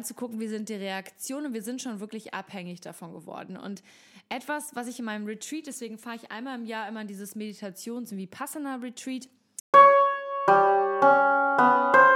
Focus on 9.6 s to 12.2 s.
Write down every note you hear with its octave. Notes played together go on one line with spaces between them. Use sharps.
C#5
G3
C#4
B3
C5